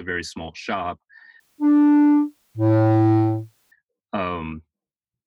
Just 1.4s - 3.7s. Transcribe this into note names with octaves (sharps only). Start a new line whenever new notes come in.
D4
A2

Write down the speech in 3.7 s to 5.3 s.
Um,